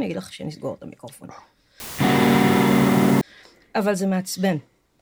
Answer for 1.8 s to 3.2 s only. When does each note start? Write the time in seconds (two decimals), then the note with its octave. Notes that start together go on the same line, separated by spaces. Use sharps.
2.00 C#3 G3 A#3 F#4